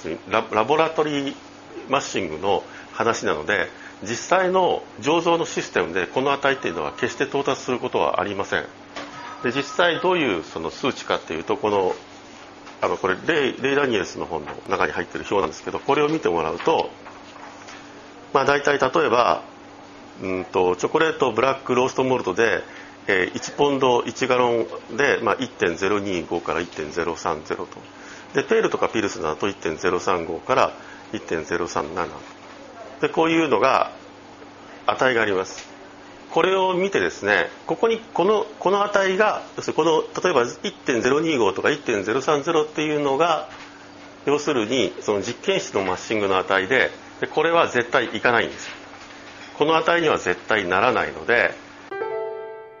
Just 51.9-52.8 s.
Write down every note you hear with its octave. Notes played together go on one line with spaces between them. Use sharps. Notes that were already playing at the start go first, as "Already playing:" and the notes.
G4
A4
E5